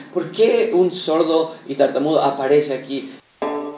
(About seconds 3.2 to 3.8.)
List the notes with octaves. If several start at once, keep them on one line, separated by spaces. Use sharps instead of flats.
D3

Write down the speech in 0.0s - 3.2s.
¿Por qué un sordo y tartamudo aparece aquí?